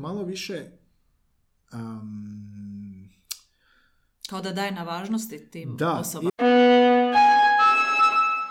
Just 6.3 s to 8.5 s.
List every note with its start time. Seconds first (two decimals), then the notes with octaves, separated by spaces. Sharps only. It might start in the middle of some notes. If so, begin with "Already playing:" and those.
6.41 B3
7.14 G#5
7.61 E6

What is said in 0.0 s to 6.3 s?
malo više... um, Kao da daje na važnosti tim da, osobama.